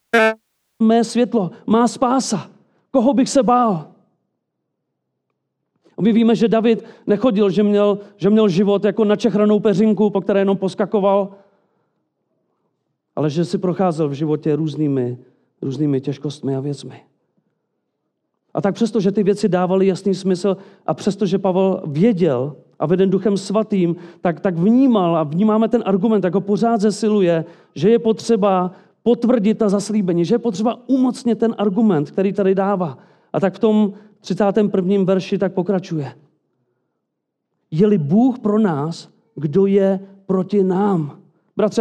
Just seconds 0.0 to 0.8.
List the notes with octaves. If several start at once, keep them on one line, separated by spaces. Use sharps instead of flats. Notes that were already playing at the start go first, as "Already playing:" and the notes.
A#3
A3